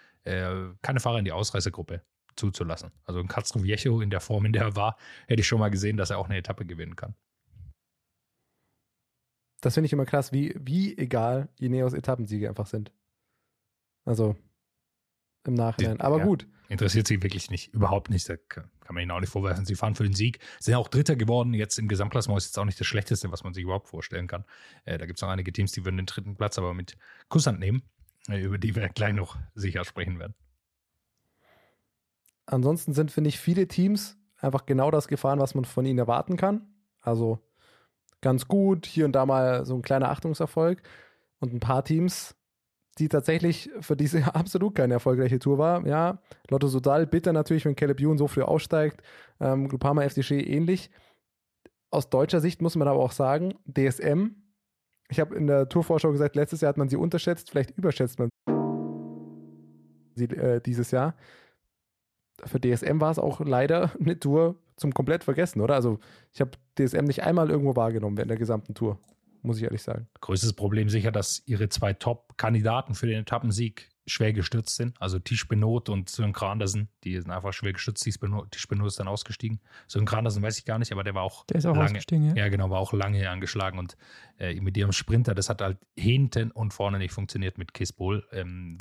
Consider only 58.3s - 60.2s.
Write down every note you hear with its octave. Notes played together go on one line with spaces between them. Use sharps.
D3 A#3 D#4 E4 G4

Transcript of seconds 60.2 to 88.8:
sie äh, dieses Jahr. Für DSM war es auch leider eine Tour zum komplett vergessen, oder? Also ich habe DSM nicht einmal irgendwo wahrgenommen während der gesamten Tour, muss ich ehrlich sagen. Größtes Problem sicher, dass ihre zwei Top-Kandidaten für den Etappensieg schwer gestürzt sind. Also Tisch Benot und Sören Grandersen, die sind einfach schwer gestürzt. Tisch Benot, Tisch Benot ist dann ausgestiegen. Sören Grandersen weiß ich gar nicht, aber der war auch Der ist auch lange, ausgestiegen, ja. Ja, genau, war auch lange angeschlagen und äh, mit ihrem Sprinter, das hat halt hinten und vorne nicht funktioniert mit Kispol, ähm,